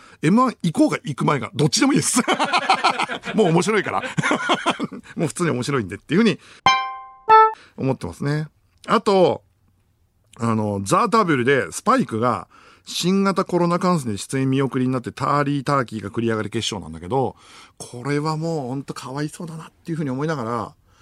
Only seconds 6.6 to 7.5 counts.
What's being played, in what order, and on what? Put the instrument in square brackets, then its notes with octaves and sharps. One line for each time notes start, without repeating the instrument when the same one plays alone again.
[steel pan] G5 C6
[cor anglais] A4 [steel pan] A5